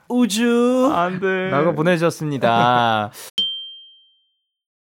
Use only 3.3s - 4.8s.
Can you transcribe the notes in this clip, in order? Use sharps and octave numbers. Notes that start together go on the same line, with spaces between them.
G7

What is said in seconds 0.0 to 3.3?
우주 안 돼. 라고 보내주셨습니다.